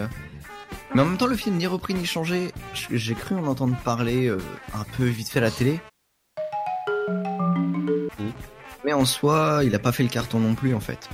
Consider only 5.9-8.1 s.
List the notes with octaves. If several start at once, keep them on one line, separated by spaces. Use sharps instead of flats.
D#5
G#5
F#5
G#4
F#3
G5
F3
C#4
D4
A4